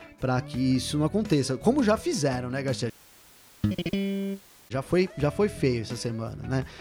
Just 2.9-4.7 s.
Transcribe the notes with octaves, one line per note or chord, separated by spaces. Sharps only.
G#2
F#3
F3
E3
G3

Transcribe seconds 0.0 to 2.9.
para que isso não aconteça. Como já fizeram, né, Garcia?